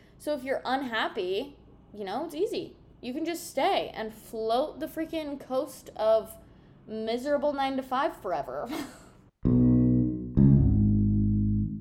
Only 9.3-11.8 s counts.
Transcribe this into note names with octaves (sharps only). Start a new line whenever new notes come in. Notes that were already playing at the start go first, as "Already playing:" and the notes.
B1
C#2
G#1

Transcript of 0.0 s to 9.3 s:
So if you're unhappy, you know, it's easy. You can just stay and float the freaking coast of miserable 9 to 5 forever.